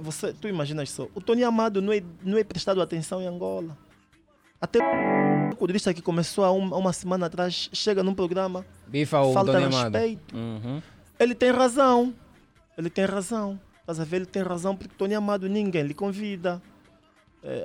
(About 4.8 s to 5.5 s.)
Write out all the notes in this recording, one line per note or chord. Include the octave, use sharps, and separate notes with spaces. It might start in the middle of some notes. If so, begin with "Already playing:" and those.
Already playing: C#4 E4
D3 G3 B3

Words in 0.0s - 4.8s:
você, tu imaginas só, o Tony Amado não é, não é prestado atenção em Angola. Até